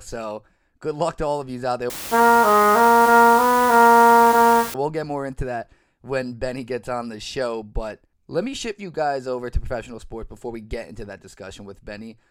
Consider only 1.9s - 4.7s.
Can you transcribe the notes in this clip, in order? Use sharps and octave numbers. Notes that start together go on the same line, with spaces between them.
A#3
G#3
A#3
A#3
B3
A#3
A#3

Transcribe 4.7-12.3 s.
We'll get more into that when Benny gets on the show. But let me shift you guys over to professional sports before we get into that discussion with Benny.